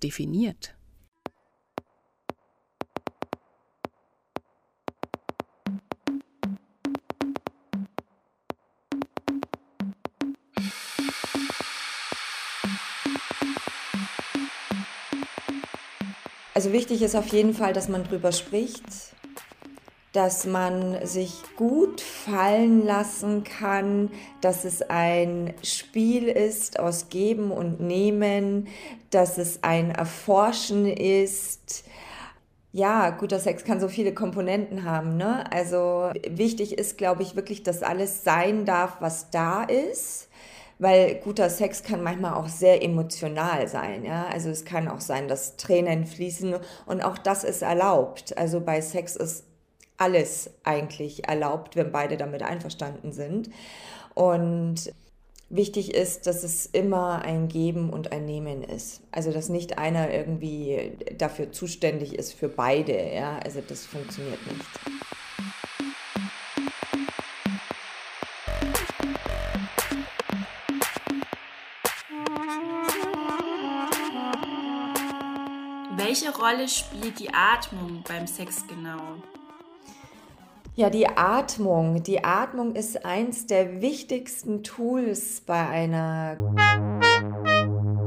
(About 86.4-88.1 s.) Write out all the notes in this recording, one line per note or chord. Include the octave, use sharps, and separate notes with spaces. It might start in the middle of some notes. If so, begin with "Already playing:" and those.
Already playing: G#2
G#4
A#4
D#5